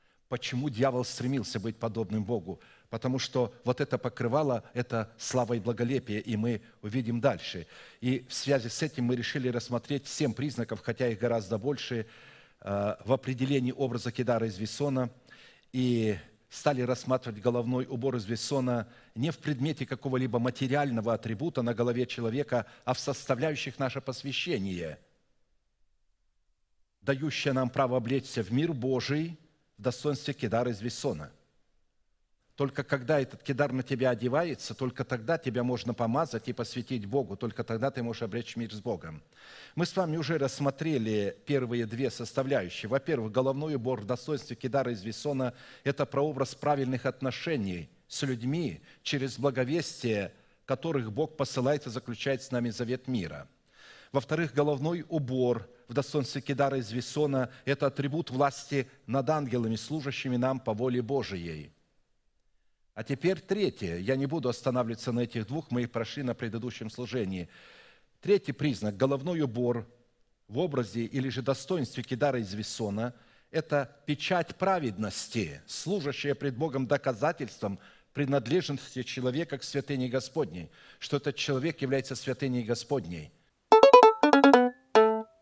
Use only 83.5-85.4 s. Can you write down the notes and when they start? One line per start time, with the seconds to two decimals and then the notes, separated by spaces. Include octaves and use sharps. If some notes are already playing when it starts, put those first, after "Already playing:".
83.72 A4
83.83 C#5
83.93 B4
84.03 A4
84.23 D4
84.33 C#4
84.44 C#4
84.53 B3
84.95 A3